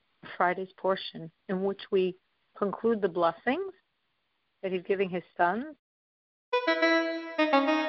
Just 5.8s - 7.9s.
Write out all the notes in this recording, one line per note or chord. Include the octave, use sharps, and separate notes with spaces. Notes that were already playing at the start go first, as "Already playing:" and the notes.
B4
E4
E4
D#4
C#4
D#4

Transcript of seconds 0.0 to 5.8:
Friday's portion, in which we conclude the blessings that he's giving his sons.